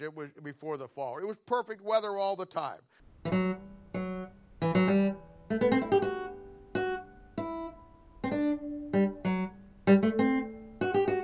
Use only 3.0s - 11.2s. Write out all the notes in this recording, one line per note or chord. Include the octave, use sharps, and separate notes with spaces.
E3
F#3
F#3
E3
F#3
G3
A3
B3
C4
E4
G4
F#4
F#4
E4
C4
D4
G3
F#3
G3
A3
C4
F#4
G4
F#4